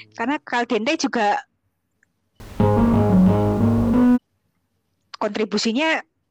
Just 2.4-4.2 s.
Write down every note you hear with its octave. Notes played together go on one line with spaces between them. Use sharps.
G#2 G#3
G#1 A#3
G#2 G#3
G#1 F#3
G#2 G#3
G#1
G#2 A#3
G#1
B3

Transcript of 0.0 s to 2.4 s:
Karena Caldente juga